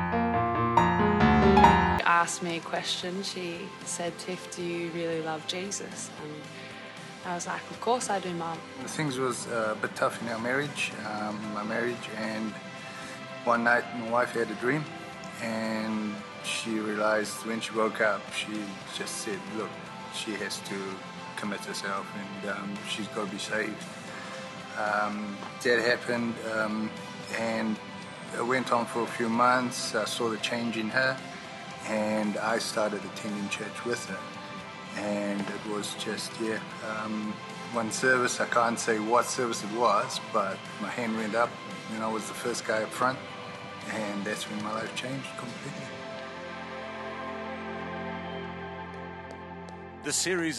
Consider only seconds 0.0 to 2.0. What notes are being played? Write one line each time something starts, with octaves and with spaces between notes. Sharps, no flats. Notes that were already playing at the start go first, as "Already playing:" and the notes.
Already playing: F2
A#3
A#2
A#2
F2 A#5
G#3
D2
G3
G#5
F2 A#5